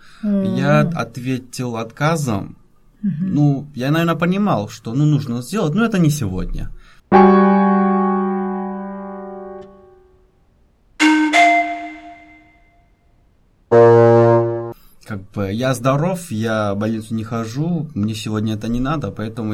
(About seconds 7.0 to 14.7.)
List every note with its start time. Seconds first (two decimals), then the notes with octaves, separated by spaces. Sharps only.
7.12 G3 F#4 G5 G#5 C#6
11.00 D#4
11.33 F5
13.72 A#2